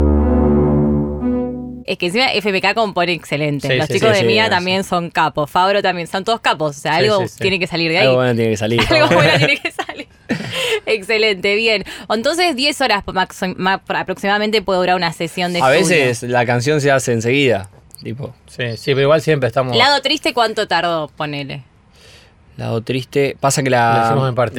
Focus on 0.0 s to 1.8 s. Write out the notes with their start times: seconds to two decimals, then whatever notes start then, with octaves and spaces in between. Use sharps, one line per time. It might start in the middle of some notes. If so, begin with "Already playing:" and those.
Already playing: D2
0.18 B3
1.20 B3